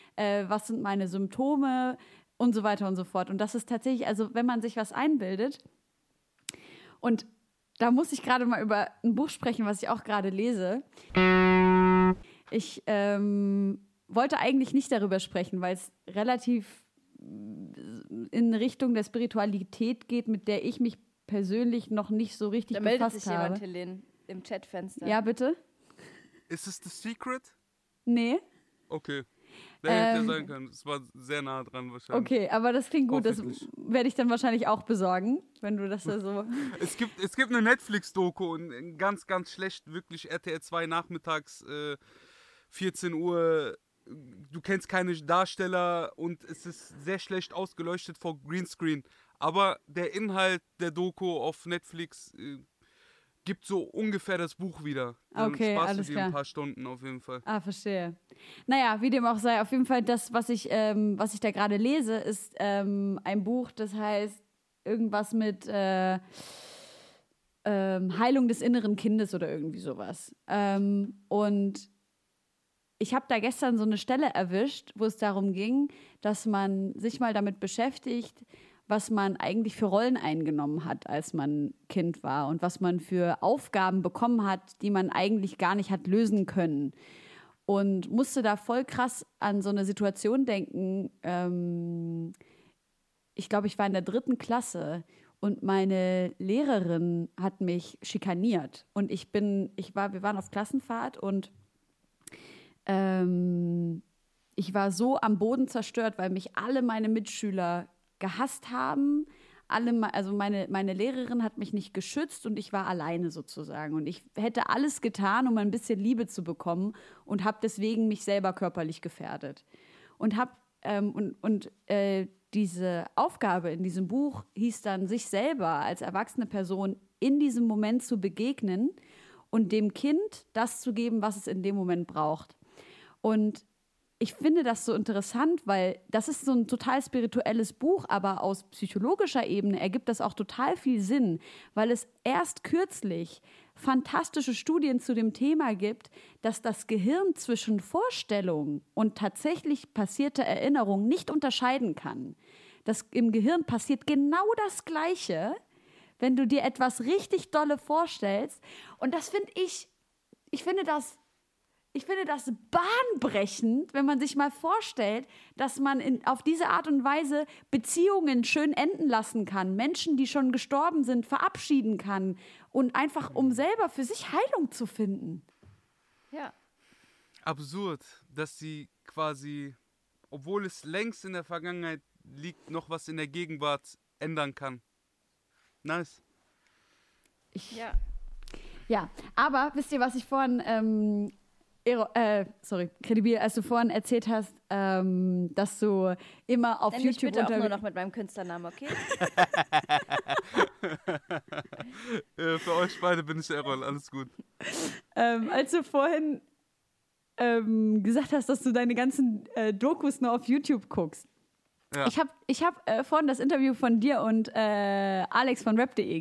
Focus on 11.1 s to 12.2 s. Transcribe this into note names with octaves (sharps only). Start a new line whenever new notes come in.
F#3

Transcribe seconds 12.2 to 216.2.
Ich ähm, wollte eigentlich nicht darüber sprechen, weil es relativ in Richtung der Spiritualität geht, mit der ich mich persönlich noch nicht so richtig Da meldet befasst sich habe. jemand, Helene, im Chatfenster. Ja, bitte? Ist es The Secret? Nee? Okay. Der hätte Ähm, ja sein können. Es war sehr nah dran wahrscheinlich. Okay, aber das klingt gut. Das werde ich dann wahrscheinlich auch besorgen, wenn du das da so. Es gibt, es gibt eine Netflix-Doku und ganz, ganz schlecht, wirklich RTL 2 nachmittags, äh, 14 Uhr. Du kennst keine Darsteller und es ist sehr schlecht ausgeleuchtet vor Greenscreen. Aber der Inhalt der Doku auf Netflix äh, gibt so ungefähr das Buch wieder. Dann Okay, sparst alles du dir klar. ein paar Stunden auf jeden Fall. Ah, verstehe. Naja, wie dem auch sei, auf jeden Fall das, was ich, ähm, was ich da gerade lese, ist ähm, ein Buch, das heißt irgendwas mit äh, ähm, Heilung des inneren Kindes oder irgendwie sowas. Ähm, und ich habe da gestern so eine Stelle erwischt, wo es darum ging, dass man sich mal damit beschäftigt, was man eigentlich für Rollen eingenommen hat, als man Kind war und was man für Aufgaben bekommen hat, die man eigentlich gar nicht hat lösen können. Und musste da voll krass an so eine Situation denken. Ähm, ich glaube, ich war in der dritten Klasse und meine Lehrerin hat mich schikaniert. Und ich bin, ich war, wir waren auf Klassenfahrt und ähm, ich war so am Boden zerstört, weil mich alle meine Mitschüler gehasst haben. Alle, also meine, meine Lehrerin hat mich nicht geschützt und ich war alleine sozusagen. Und ich hätte alles getan, um ein bisschen Liebe zu bekommen und habe deswegen mich selber körperlich gefährdet. Und habe ähm, und, und äh, diese Aufgabe in diesem Buch hieß dann, sich selber als erwachsene Person in diesem Moment zu begegnen und dem Kind das zu geben, was es in dem Moment braucht. Und ich finde das so interessant, weil das ist so ein total spirituelles Buch, aber aus psychologischer Ebene ergibt das auch total viel Sinn, weil es erst kürzlich fantastische Studien zu dem Thema gibt, dass das Gehirn zwischen Vorstellung und tatsächlich passierter Erinnerung nicht unterscheiden kann. Das im Gehirn passiert genau das Gleiche, wenn du dir etwas richtig dolle vorstellst. Und das finde ich, ich finde das ich finde das bahnbrechend, wenn man sich mal vorstellt, dass man in, auf diese Art und Weise Beziehungen schön enden lassen kann, Menschen, die schon gestorben sind, verabschieden kann und einfach um selber für sich Heilung zu finden. Ja. Absurd, dass sie quasi, obwohl es längst in der Vergangenheit liegt, noch was in der Gegenwart ändern kann. Nice. Ich, ja. Ja, aber wisst ihr, was ich vorhin ähm, äh, sorry, kredibil, als du vorhin erzählt hast, ähm, dass du immer auf Nenn YouTube mich bitte auch nur noch mit meinem Künstlernamen, okay? äh, für euch beide bin ich Errol, alles gut. Ähm, als du vorhin ähm, gesagt hast, dass du deine ganzen äh, Dokus nur auf YouTube guckst. Ja. Ich habe ich hab, äh, vorhin das Interview von dir und äh, Alex von rap.de